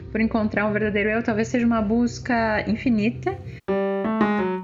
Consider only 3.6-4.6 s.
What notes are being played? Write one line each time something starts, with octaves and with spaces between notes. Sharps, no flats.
G3
A3
G#3
F#3